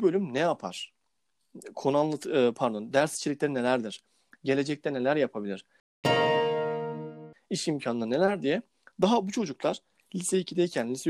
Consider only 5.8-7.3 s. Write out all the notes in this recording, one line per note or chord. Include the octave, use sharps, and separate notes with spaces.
D#3 A#3 D#4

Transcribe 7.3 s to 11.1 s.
İş imkanları neler diye daha bu çocuklar lise 2'deyken, lise